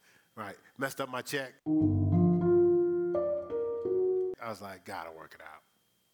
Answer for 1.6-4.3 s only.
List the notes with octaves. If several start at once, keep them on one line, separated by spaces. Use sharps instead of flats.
D#3
G1
F3
F4
D5
A#4
F#4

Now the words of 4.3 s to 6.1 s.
I was like, gotta work it out.